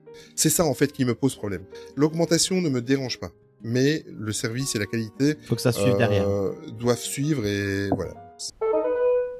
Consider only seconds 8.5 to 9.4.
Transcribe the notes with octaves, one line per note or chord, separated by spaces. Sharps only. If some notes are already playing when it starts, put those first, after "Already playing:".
A4
D#4
B4
B4